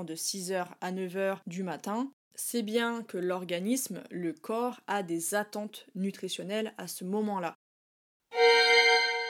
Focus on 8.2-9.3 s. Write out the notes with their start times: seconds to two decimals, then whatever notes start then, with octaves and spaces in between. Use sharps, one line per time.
8.36 A#4 F#5 G6 C7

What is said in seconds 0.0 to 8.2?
de 6h à 9h du matin, c'est bien que l'organisme, le corps, a des attentes nutritionnelles à ce moment-là.